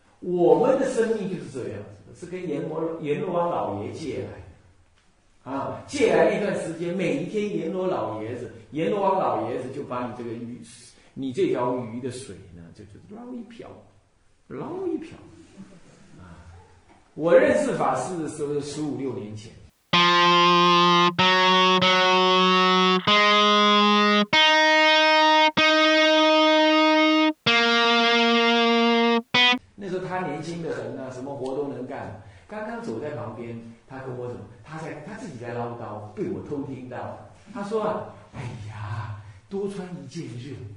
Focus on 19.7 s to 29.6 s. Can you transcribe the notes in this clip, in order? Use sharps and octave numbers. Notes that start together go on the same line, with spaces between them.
F3
F#3
F#3
G#3
D#4
D#4
A#3
B3